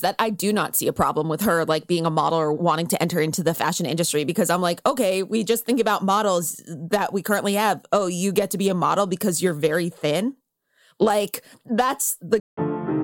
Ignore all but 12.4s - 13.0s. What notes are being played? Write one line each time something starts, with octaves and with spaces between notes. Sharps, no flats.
D3 F3 A3
C3 D#3